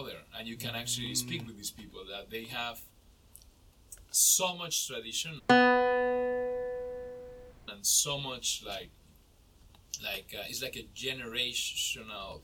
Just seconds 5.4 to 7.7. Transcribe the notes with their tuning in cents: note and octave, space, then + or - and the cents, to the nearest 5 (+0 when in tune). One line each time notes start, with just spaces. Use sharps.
B3 +10